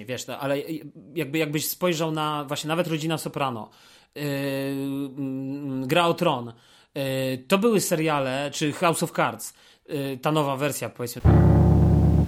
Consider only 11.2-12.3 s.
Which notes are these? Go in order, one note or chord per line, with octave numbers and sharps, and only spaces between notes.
D#2 A2 D3 F3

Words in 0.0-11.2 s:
wiesz, no, ale jakby jakbyś spojrzał na właśnie nawet Rodzina Soprano, yy, Gra o Tron, to były seriale, czy House of Cards, ta nowa wersja, powiedzmy,